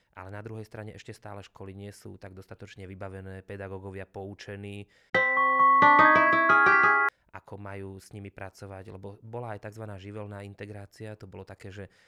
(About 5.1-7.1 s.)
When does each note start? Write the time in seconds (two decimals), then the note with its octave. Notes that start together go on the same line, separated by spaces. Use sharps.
5.15 C4 B6
5.37 C#6
5.60 C#6
5.82 D4 B6
5.99 D#4
6.05 G#6
6.15 E4
6.27 G#6
6.32 E4
6.49 G#4 F6
6.66 G4
6.72 B6
6.83 G#4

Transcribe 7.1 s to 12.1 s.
ako majú s nimi pracovať, lebo bola aj tzv. živelná integrácia, to bolo také, že